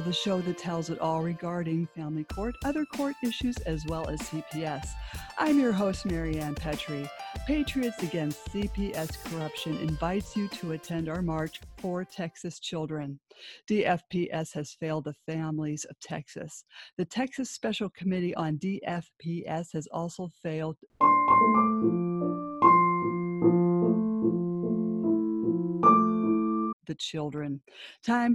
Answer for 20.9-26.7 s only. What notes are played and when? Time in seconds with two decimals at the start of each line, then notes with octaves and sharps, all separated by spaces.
21.00 D4 C6
21.28 C6
21.41 A3
21.54 D6
21.82 F3
22.21 D4
22.62 F3 C6
23.02 F3
23.42 F3
23.82 A3
24.22 F3
24.63 A3
25.03 E4
25.43 F3
25.83 A3 D6
26.23 E4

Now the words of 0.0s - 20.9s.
the show that tells it all regarding family court, other court issues, as well as CPS. I'm your host, Marianne Petrie. Patriots Against CPS Corruption invites you to attend our march for Texas children. DFPS has failed the families of Texas. The Texas Special Committee on DFPS has also failed